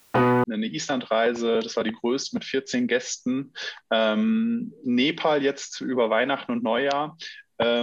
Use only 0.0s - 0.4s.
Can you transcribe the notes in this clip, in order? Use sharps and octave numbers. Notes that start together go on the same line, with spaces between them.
B2 B3 B4